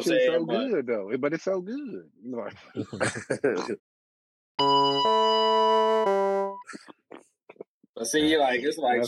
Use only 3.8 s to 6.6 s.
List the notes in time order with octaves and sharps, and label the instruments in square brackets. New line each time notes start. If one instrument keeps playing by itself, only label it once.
[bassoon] C#3 [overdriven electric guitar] B5
[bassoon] A3
G3